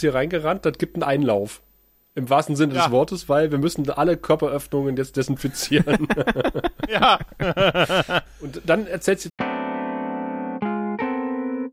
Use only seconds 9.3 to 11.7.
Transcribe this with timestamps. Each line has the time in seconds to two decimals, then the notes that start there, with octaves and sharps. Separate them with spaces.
9.40 F#3 A3 B3 C4 D4
10.62 G#3 F4
10.99 B3 C4 A4 A#4